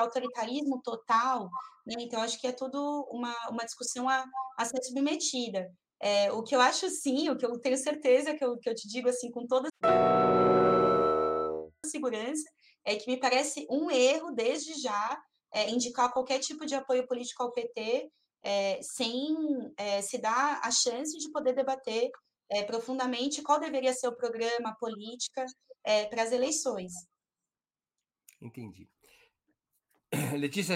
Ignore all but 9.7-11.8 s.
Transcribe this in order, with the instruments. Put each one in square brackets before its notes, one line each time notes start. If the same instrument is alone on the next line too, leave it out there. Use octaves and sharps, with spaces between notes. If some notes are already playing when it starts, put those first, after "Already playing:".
[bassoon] D#2 [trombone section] B2 D3 F#3 [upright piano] F#4 E5 [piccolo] E6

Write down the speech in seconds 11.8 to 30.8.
segurança, é que me parece um erro desde já é, indicar qualquer tipo de apoio político ao PT é, sem é, se dar a chance de poder debater é, profundamente qual deveria ser o programa, a política é, para as eleições. Entendi. Letícia,